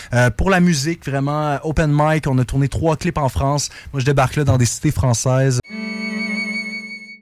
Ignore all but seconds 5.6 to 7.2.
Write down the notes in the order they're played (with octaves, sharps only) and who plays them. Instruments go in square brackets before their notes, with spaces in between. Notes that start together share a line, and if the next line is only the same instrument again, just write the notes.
[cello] G3 A3 [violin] C#7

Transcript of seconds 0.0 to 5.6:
Euh, pour la musique, vraiment, open mic, on a tourné trois clips en France. Moi, je débarque là dans des cités françaises.